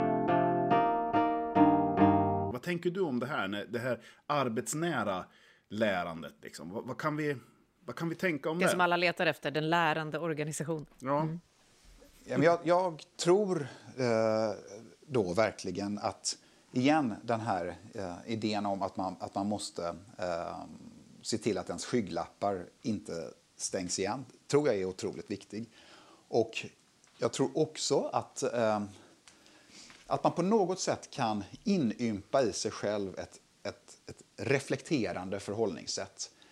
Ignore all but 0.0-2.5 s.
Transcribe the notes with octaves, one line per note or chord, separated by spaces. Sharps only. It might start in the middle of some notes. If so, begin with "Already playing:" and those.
Already playing: C3 F3 A3 D4
C3 F3 A3 D4
A#3 D#4 A#4 D5
A#3 D#4 A#4 D5
G2 D#3 A#3 D#4
G2 D#3 A#3 D#4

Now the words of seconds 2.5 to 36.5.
Vad tänker du om det här, när, det här arbetsnära lärandet? Liksom? Vad, vad, kan vi, vad kan vi tänka om det? Det som alla letar efter, den lärande organisation. Ja. Mm. jag, jag tror eh, då verkligen att, igen, den här eh, idén om att man, att man måste eh, se till att ens skygglappar inte stängs igen, tror jag är otroligt viktig. Och jag tror också att, eh, att man på något sätt kan inympa i sig själv ett, ett, ett reflekterande förhållningssätt.